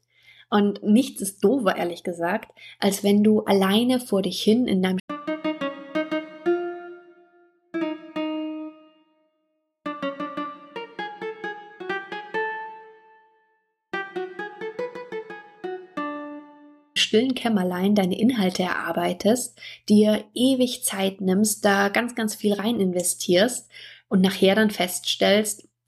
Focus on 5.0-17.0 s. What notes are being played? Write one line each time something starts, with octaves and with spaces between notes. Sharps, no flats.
D4
D#4
D#4
C#4
D#4
D#4
F4
E4
D#4
D#4
D4
C#4
D4
D4
A#4
G#4
A4
G#4
F#4
G4
G#4
A4
G4
F#4
G#4
A4
B4
B4
A4
G#4
F#4
D4